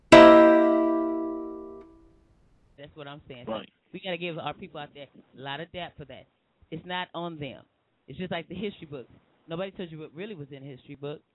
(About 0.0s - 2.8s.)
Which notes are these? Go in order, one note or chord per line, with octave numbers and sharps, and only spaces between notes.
A#3 E4 G4 C5 D#5 E5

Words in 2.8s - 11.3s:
That's what I'm saying. So we got to give our people out there a lot of depth for that. It's not on them. It's just like the history books. Nobody told you what really was in the history book.